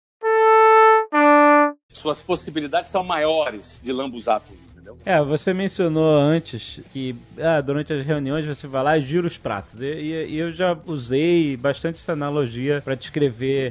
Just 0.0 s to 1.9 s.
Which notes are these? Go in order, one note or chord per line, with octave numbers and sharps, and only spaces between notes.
A4
D4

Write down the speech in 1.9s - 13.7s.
Suas possibilidades são maiores de lambuzar tudo, entendeu? É, você mencionou antes que ah, durante as reuniões você vai lá e gira os pratos. E, e- e eu já usei bastante essa analogia pra descrever.